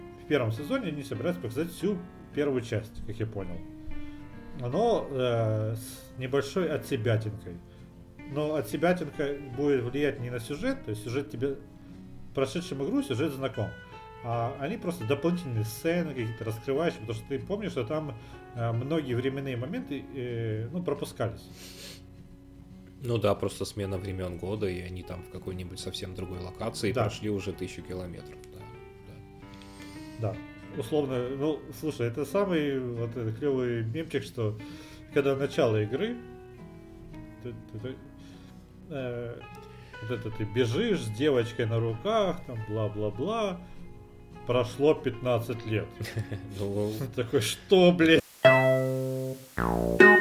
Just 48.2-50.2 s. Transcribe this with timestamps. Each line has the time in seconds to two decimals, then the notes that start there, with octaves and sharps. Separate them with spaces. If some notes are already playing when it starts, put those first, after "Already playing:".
48.45 C3 E5
49.57 A#1
50.00 G#3 F#4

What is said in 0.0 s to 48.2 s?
в первом сезоне они собираются показать всю первую часть, как я понял. Но э, с небольшой отсебятинкой. Но отсебятинка будет влиять не на сюжет, то есть сюжет тебе, прошедшим игру, сюжет знаком. А они просто дополнительные сцены какие-то раскрывающие, потому что ты помнишь, что там э, многие временные моменты э, ну, пропускались. Ну да, просто смена времен года, и они там в какой-нибудь совсем другой локации Да. прошли уже тысячу километров. Да, да. Да, условно, ну, слушай, это самый вот этот клевый мемчик, что когда начало игры, ты, ты- ты, э, вот это ты бежишь с девочкой на руках, там бла-бла-бла, прошло 15 лет. Ну, Такой, что, блядь?